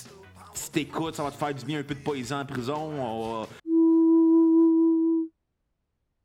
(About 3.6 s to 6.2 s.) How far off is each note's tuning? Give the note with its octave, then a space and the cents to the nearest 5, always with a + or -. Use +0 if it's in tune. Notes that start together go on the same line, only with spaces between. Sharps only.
E4 -10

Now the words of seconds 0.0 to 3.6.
Si t'écoutes, ça va te faire du bien un peu de poésie en prison.